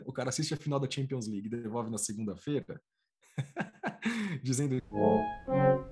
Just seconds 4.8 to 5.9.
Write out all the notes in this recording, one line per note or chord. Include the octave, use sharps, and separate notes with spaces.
G#2 D#3 F#3 A3 G#5
C#3 F#3 C4